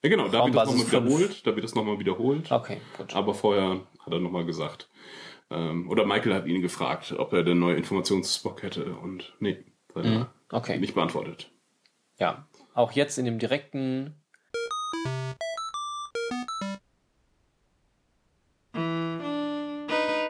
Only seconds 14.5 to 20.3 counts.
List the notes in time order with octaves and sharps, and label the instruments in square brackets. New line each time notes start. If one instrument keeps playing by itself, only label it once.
[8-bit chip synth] A#4
D#6
E4
C3
E5
E6
D6
A#4
B3
E6
G3
[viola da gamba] E3
D4
D#4 B4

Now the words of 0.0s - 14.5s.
ja, genau, da wird das nochmal wiederholt. Da wird das nochmal wiederholt. Okay, gut. Aber vorher hat er nochmal gesagt, ähm, oder Michael hat ihn gefragt, ob er denn neue Informationen zu Spock hätte. Und nee, hat er Mhm. Okay. nicht beantwortet. Ja, auch jetzt in dem direkten